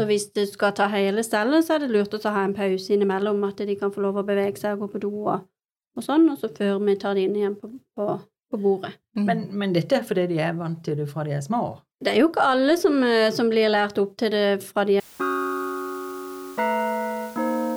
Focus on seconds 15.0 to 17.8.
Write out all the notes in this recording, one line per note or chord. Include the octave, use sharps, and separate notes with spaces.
C#4 F#4 D#6 F6 F#6
A3 B4 E5 A#5 F#6 C7
A#3 D#4 C5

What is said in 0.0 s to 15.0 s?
Så hvis du skal ta hele stellet, så er det lurt å ha en pause innimellom, at de kan få lov å bevege seg og gå på do og, og sånn, og så før vi tar de inn igjen på, på, på bordet. Mm. Men, men dette er fordi de er vant til det fra de er små. Det er jo ikke alle som, eh, som blir lært opp til det fra de